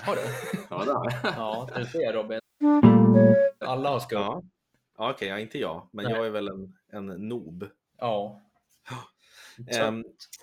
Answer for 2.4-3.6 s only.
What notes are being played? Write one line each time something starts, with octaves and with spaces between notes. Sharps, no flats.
D4
A#2 G3 A3 A#3
C#5